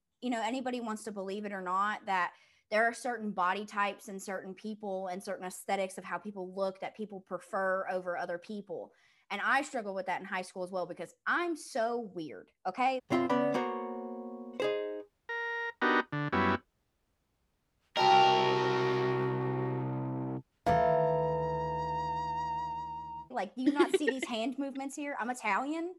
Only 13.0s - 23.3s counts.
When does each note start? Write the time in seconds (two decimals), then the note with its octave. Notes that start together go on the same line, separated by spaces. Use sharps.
13.10 B1 F#2 C4 F4 E5 C6
13.29 D2 B3 C#4 D5 B5
13.54 A#3 B3 F#4 C5 C#5
14.60 D#4 G#4 C5
15.29 A#4
15.82 B3 D4 D#4 F#4 G4 A#4
16.12 D3
16.33 F#2 G3 B3 C#4 E4
17.97 C2 F#4 G4 A#4 B4 D#5 E5 A5
20.66 D2 D#3 E3 A4 F5 A#5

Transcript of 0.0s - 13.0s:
you know anybody wants to believe it or not, that there are certain body types and certain people and certain aesthetics of how people look that people prefer over other people. And I struggle with that in high school as well because I'm so weird. Okay.